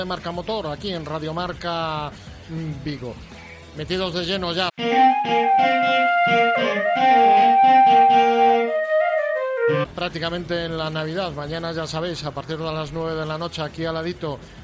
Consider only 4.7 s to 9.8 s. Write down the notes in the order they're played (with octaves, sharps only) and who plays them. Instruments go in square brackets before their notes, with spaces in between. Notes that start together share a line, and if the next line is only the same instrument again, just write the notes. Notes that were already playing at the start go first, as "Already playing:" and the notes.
[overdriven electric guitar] A#3
[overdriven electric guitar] C4 [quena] G5
[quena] G#5
[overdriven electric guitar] A#3 [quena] G#5
[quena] G5
[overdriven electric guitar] C4 [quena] F5
[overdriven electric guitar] C4
A#3
[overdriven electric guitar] A#3 [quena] C5
[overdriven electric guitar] G#3 [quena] D5
[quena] D#5
F5
[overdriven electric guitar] C4 [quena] G5
[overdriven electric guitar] A#3
G#3
A#3
C4
A#3
A#3
[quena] G5
F5
D#5
D#5
F5
D#5
D5
D#5
C5
A#4
[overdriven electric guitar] D3 [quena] C5